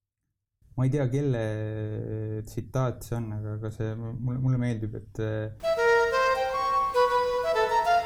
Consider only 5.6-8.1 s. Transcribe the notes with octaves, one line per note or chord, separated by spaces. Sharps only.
E5
A#4
C5
G5
C#6
B4
B4
E5
A4
A#5
F5